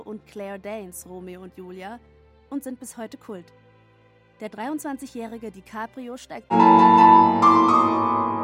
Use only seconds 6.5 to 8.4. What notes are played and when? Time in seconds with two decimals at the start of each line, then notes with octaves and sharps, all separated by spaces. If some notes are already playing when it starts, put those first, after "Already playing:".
Already playing: A2 F#3 A#3 G#5 A#5
6.60 A5 B5
6.79 A5 B5
6.98 A5 B5
7.42 C6 D6
7.68 C#6 D#6